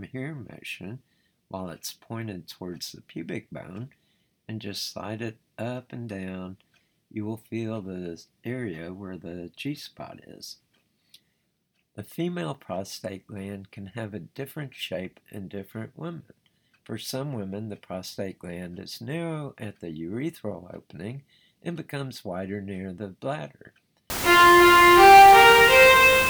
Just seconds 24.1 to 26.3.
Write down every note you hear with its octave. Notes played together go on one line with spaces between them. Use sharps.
F4
F4
G4
A#4
C5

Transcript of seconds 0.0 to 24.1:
here motion while it's pointed towards the pubic bone and just slide it up and down, you will feel the area where the G spot is. The female prostate gland can have a different shape in different women. For some women, the prostate gland is narrow at the urethral opening and becomes wider near the bladder.